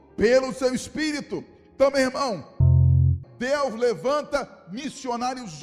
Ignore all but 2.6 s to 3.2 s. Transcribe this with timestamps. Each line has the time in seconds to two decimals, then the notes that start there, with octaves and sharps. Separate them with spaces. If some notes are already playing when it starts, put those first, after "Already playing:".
Already playing: F2 C3